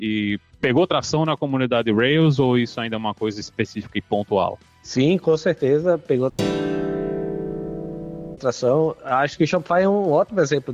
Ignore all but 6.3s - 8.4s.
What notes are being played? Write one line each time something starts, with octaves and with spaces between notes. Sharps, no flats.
D3 E3 G3 A3 D#4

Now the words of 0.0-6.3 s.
e pegou tração na comunidade Rails ou isso ainda é uma coisa específica e pontual? Sim, com certeza pegou